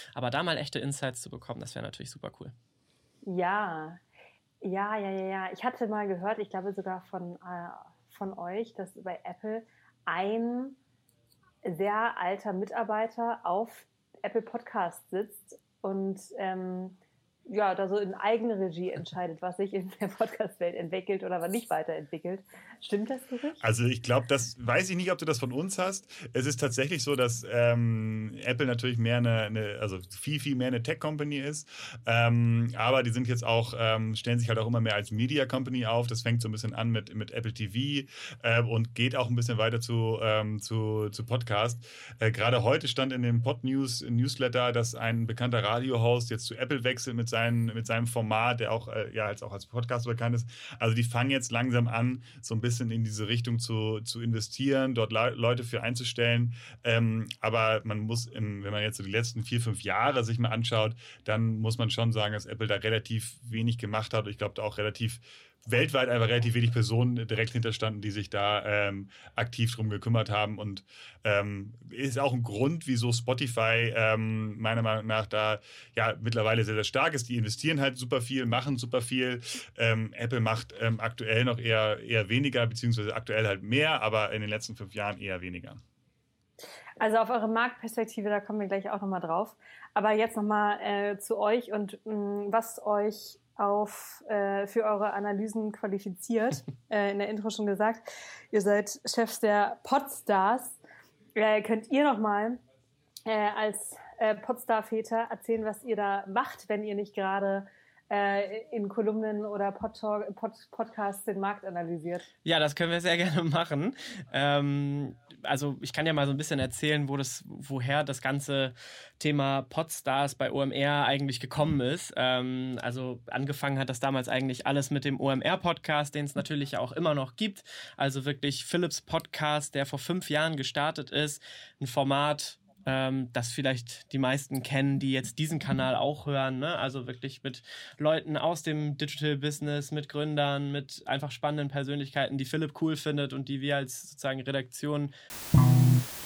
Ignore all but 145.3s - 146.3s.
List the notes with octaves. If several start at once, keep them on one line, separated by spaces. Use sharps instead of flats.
B2 D#3 E3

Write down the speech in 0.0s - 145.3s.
Aber da mal echte Insights zu bekommen, das wäre natürlich super cool. Ja, ja, ja, ja, ja. Ich hatte mal gehört, ich glaube sogar von, äh, von euch, dass bei Apple ein sehr alter Mitarbeiter auf Apple Podcast sitzt und ähm, ja, da so in Eigenregie entscheidet, was sich in der Podcast-Welt entwickelt oder was nicht weiterentwickelt. Stimmt das wirklich? Also ich glaube, das weiß ich nicht, ob du das von uns hast. Es ist tatsächlich so, dass ähm, Apple natürlich mehr eine, eine, also viel, viel mehr eine Tech-Company ist. Ähm, aber die sind jetzt auch, ähm, stellen sich halt auch immer mehr als Media-Company auf. Das fängt so ein bisschen an mit, mit Apple TV äh, und geht auch ein bisschen weiter zu, ähm, zu, zu Podcast. Äh, Gerade heute stand in dem Pod News Newsletter, dass ein bekannter Radio-Host jetzt zu Apple wechselt mit seinen, mit seinem Format, der auch, äh, ja, als auch als Podcast bekannt ist. Also die fangen jetzt langsam an, so ein bisschen in diese Richtung zu, zu investieren, dort Le Leute für einzustellen. Ähm, aber man muss, im, wenn man jetzt so die letzten vier, fünf Jahre sich mal anschaut, dann muss man schon sagen, dass Apple da relativ wenig gemacht hat. Ich glaube, da auch relativ weltweit einfach relativ wenig Personen direkt hinterstanden, die sich da ähm, aktiv drum gekümmert haben. Und ähm, ist auch ein Grund, wieso Spotify ähm, meiner Meinung nach da ja mittlerweile sehr, sehr stark ist. Die investieren halt super viel, machen super viel. Ähm, Apple macht ähm, aktuell noch eher, eher weniger, beziehungsweise aktuell halt mehr, aber in den letzten fünf Jahren eher weniger. Also auf eure Marktperspektive, da kommen wir gleich auch nochmal drauf. Aber jetzt nochmal äh, zu euch und mh, mm, was euch auf, äh, für eure Analysen qualifiziert. äh, in der Intro schon gesagt, ihr seid Chefs der Podstars. Äh, könnt ihr noch mal äh, als äh, Podstar-Väter erzählen, was ihr da macht, wenn ihr nicht gerade in Kolumnen oder Pod Pod Podcasts den Markt analysiert. Ja, das können wir sehr gerne machen. Ähm, also ich kann ja mal so ein bisschen erzählen, wo das, woher das ganze Thema Podstars bei OMR eigentlich gekommen ist. Ähm, also angefangen hat das damals eigentlich alles mit dem OMR-Podcast, den es natürlich auch immer noch gibt. Also wirklich Philips Podcast, der vor fünf Jahren gestartet ist. Ein Format, ähm, das vielleicht die meisten kennen, die jetzt diesen Kanal auch hören. Ne? Also wirklich mit Leuten aus dem Digital Business, mit Gründern, mit einfach spannenden Persönlichkeiten, die Philipp cool findet und die wir als sozusagen Redaktion